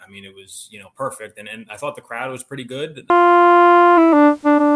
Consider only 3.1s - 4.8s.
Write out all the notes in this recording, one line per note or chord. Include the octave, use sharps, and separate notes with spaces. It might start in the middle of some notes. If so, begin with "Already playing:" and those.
Already playing: F4
E4
D4
D4
D4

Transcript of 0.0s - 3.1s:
I mean, it was you know perfect, and, and I thought the crowd was pretty good.